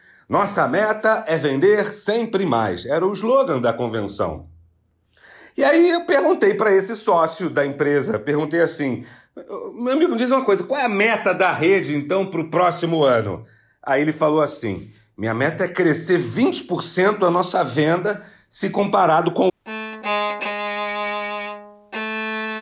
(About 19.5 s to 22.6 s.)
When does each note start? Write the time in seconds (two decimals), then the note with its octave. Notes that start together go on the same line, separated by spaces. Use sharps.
19.66 A3
20.03 G#3
20.41 G#3
21.93 A3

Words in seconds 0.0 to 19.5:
nossa meta é vender sempre mais. Era o slogan da convenção. E aí eu perguntei para esse sócio da empresa, perguntei assim: meu amigo, diz uma coisa, qual é a meta da rede então para o próximo ano? Aí ele falou assim: minha meta é crescer 20% a nossa venda se comparado com